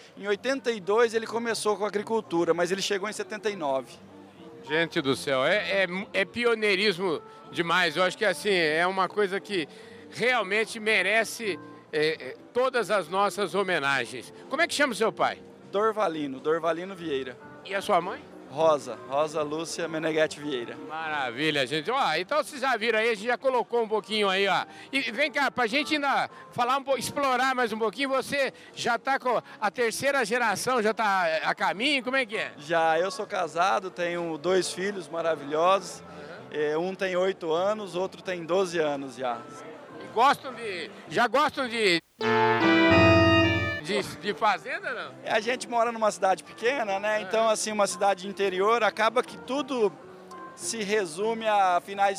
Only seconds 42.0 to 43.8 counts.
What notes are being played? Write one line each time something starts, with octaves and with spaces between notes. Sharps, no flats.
A#2 A4
G3 E4 G4 B4 G5 A#5
F#2 A2 F3 A#5 D#6
D5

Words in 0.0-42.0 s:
em 82 ele começou com a agricultura, mas ele chegou em 79 69. Gente do céu, é, é, é pioneirismo demais. Eu acho que assim, é uma coisa que realmente merece é, é, todas as nossas homenagens. Como é que chama o seu pai? Dorvalino, Dorvalino Vieira. E a sua mãe? Rosa, Rosa Lúcia Meneghetti Vieira. Maravilha, gente. Ó, então vocês já viram aí, a gente já colocou um pouquinho aí, ó. E vem cá, pra gente ainda falar um pouco, explorar mais um pouquinho, você já tá com a terceira geração, já tá a caminho, como é que é? Já, eu sou casado, tenho dois filhos maravilhosos. Uhum. Um tem oito anos, outro tem 12 anos já gostam de. Já gostam de,